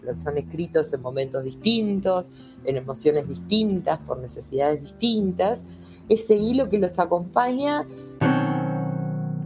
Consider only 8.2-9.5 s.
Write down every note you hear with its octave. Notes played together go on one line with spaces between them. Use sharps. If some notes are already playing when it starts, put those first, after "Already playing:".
B2 D#3 F#3 A#3 C4 C#4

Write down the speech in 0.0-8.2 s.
son escritos en momentos distintos, en emociones distintas, por necesidades distintas. Ese hilo que los acompaña,